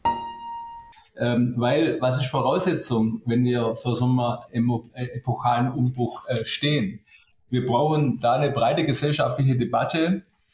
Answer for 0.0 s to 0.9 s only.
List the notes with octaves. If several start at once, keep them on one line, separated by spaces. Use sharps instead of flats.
A#5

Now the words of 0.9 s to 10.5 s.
Ähm, weil, was ist Voraussetzung, wenn wir für so einen äh, epochalen Umbruch äh, stehen? Wir brauchen da eine breite gesellschaftliche Debatte,